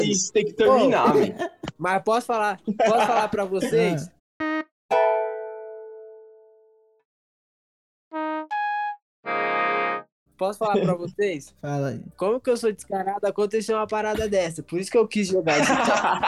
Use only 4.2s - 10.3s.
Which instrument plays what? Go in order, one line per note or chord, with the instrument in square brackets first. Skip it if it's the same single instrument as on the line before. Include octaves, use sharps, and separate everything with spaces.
[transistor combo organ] D#4
[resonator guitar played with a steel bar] A4 B4 E5 G5 A5
[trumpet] D#4
G#5
[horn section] C#3 F3 G#3 A#3 D#4 G#4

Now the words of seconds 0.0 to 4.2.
isso, tem que terminar, velho. Mas posso falar, posso falar pra vocês?